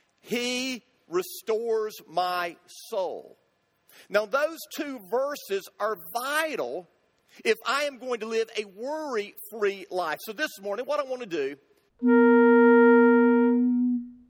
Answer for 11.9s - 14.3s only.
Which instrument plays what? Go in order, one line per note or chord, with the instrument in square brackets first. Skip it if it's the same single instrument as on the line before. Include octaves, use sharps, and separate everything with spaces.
[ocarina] B3 [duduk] A#4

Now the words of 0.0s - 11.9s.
He restores my soul. Now, those two verses are vital if I am going to live a worry free life. So, this morning, what I want to do